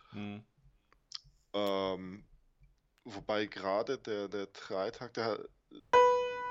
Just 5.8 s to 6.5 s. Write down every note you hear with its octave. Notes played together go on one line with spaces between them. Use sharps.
B4